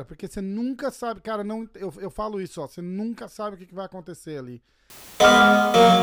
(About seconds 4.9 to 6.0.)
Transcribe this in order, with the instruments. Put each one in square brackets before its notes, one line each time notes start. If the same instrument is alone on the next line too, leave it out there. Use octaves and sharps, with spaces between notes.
[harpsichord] G#3 B3 [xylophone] D#5 F#5 D6 F6
[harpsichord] F#3 A#3